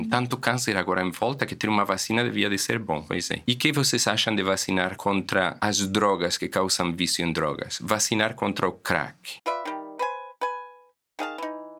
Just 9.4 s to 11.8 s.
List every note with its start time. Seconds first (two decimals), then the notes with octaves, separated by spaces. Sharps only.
9.46 F4 B4 D5 E5
9.65 D#3 G3
9.99 B4 C5 G#5
10.41 B4 G#5
11.19 D#3 G#4 F5 A5
11.38 E3 D#4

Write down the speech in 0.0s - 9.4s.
tanto câncer agora em volta que ter uma vacina devia de ser bom. Pois é. E o que vocês acham de vacinar contra as drogas que causam vício em drogas? Vacinar contra o crack.